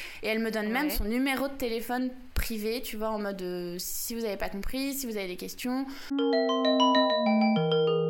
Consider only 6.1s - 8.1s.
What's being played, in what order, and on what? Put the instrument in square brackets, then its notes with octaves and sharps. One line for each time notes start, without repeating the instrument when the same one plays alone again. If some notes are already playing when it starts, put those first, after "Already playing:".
Already playing: [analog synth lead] C#4
[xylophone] A#4
[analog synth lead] C4 [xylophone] E5
[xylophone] C6
D#5
B5
[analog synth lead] C4 [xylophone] D#5
[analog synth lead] A#3 [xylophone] D#5
[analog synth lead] A3 [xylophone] G5
[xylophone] G5
[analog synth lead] E3 [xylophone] A#4
[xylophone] A#4
G#4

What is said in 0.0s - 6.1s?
et elle me donne même son numéro de téléphone privé, tu vois, en mode si vous n'avez pas compris, si vous avez des questions,